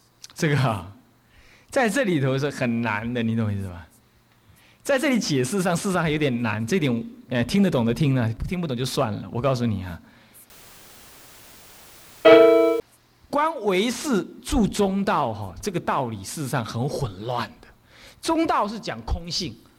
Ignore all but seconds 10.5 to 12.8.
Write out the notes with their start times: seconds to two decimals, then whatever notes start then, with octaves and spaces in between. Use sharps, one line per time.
12.25 E4 A4 A#4 E5